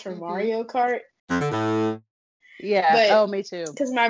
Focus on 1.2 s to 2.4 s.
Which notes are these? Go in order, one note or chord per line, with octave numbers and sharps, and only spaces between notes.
F2
D3
A2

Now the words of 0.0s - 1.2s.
for Mhm. Mario Kart.